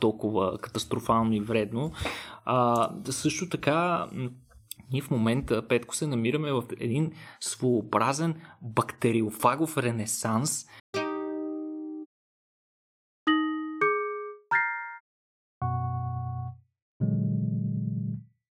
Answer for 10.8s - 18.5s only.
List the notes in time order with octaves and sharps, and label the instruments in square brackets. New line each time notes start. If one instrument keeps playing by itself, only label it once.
[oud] D#4 G4
[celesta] D#4 D#6 A#6 F#7
G#4 D6 G6 C#7
A#5 F6 G6 A6 A#6 C7
[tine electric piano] F#2 B2 F#5 C#6
A#2 D3 E3 F#3 G#3